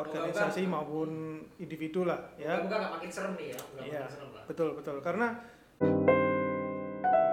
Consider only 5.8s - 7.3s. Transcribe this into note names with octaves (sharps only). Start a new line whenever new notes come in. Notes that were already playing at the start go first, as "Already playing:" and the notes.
Already playing: G2 D#3 G3 C4 B4
C5
F#5
E5